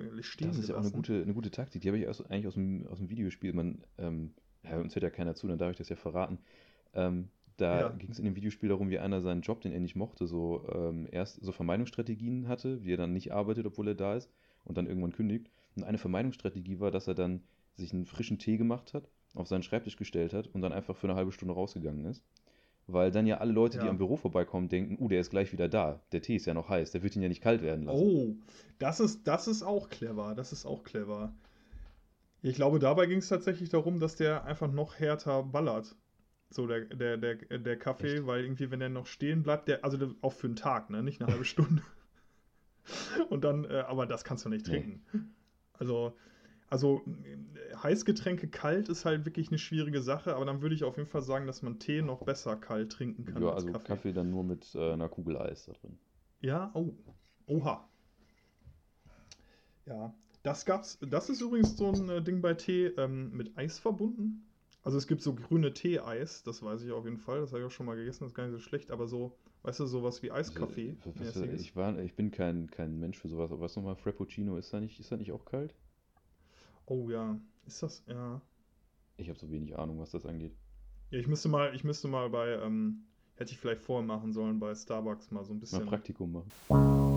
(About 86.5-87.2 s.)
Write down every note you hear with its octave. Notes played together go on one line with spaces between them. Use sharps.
C#2 C#3